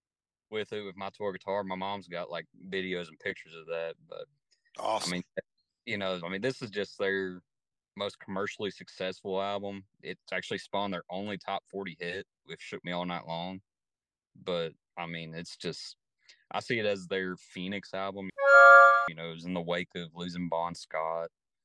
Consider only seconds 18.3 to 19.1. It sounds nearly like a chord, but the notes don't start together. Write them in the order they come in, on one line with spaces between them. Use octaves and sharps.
C#5 G#5 F6 D6 F5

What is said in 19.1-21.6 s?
You know, it was in the wake of losing Bon Scott.